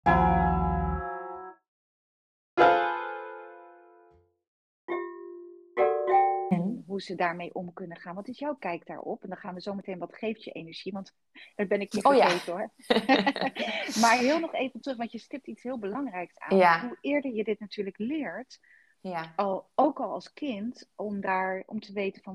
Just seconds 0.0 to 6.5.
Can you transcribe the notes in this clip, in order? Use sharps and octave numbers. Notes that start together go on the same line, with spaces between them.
D#1 A#1 F3 F#3 E4 F5 G#5 B5
F4 G#4 A4 B4 C5 F5
F4 G4 E5
F#4 G4 A4 A#4 D5 F#5
F#4 E5 G5